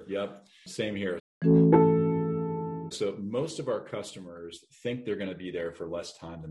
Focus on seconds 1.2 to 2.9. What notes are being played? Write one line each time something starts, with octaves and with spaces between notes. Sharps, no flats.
E3 A3 C#4 F#4 A4
A4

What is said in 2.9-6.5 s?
So most of our customers think they're going to be there for less time than